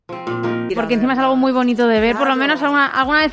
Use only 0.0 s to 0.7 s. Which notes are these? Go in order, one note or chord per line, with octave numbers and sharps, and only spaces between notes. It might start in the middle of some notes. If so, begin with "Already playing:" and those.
F3 C4
A#2
F3 A#3 D#4